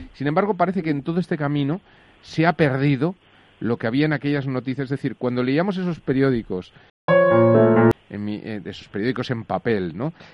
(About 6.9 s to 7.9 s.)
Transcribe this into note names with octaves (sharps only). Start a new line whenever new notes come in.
F3 C#5
A#2
A3
A#2